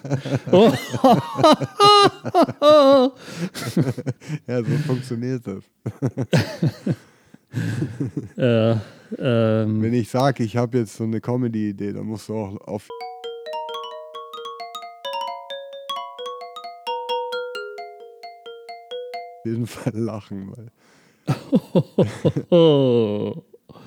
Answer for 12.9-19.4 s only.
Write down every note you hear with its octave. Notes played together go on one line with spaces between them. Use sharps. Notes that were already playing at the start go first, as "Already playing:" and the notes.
Already playing: A#4 B5
F#5
A#4
D#5
A#5
A#4
C#6
B5
D#5
A#4 C#6
A#4 D#6
C#6
F5
D#6
F5
C#5 B5
A#5
B5
F5
C#5
C#5
C#6
F5 B5
B4
C#6
F5
D#6
F5
B4 A#5
B4 A#5
B4 F6
G#4 F6
F5
A#4
F5
A#4
F5
B4
F5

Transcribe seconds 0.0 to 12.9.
oh. Ja, so funktioniert das. äh, ähm, Wenn ich sage, ich habe jetzt so eine Comedy-Idee, dann musst du auch auf